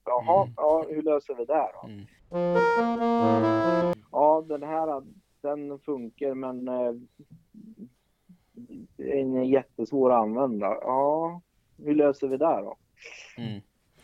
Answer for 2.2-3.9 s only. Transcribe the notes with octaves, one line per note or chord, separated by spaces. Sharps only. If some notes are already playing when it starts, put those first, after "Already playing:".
F3
A#4
A#3
A#3
A2
E4
F3